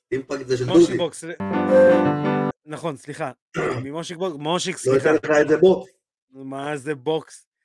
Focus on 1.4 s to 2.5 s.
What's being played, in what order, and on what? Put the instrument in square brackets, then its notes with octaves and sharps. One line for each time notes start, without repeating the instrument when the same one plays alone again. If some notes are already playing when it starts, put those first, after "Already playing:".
Already playing: [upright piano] G2
F3 B3 D4
[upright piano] G2 [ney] C5
[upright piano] F3 B3 D4
D3
G3 B3 D4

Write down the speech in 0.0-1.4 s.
טימפקט זה של דודי. בוקס,